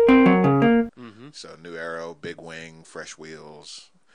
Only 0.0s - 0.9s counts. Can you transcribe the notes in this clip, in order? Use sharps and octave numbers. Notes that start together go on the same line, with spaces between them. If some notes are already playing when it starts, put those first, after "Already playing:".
Already playing: A#4
C4
F#3
C#3
A#3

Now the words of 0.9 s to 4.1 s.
Mm-hmm. So new arrow, big wing, fresh wheels,